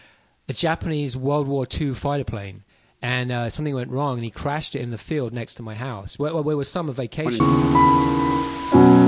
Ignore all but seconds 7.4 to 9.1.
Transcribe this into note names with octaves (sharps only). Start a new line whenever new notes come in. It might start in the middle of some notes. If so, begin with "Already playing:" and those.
Already playing: D#2 C#3 E3 B3 C#6
B5
B2 F#3 C#4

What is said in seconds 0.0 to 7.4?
a Japanese World War II fighter plane, and uh, something went wrong, and he crashed it in the field next to my house. Where, where was summer When vacation?